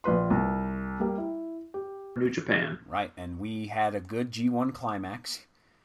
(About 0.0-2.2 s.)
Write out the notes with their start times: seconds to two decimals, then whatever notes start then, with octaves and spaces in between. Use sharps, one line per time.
0.04 A#1 F4 B4 C6
0.30 C2
1.00 G3 A#3
1.18 E4
1.74 G4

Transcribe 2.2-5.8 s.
New Japan. Right, and we had a good G1 climax